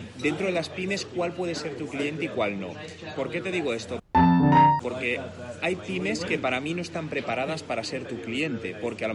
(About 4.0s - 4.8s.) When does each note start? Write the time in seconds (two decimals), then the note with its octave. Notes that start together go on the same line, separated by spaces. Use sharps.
4.15 F2 A5
4.40 D3
4.52 A#5